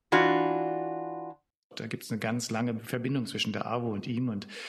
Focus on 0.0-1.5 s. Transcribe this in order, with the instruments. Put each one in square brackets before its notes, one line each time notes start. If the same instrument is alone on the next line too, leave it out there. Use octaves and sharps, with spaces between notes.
[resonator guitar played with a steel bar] E3 D4 F4 F#4